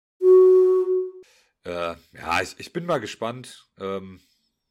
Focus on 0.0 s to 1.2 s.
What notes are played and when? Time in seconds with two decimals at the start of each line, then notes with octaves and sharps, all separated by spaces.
0.22 F#4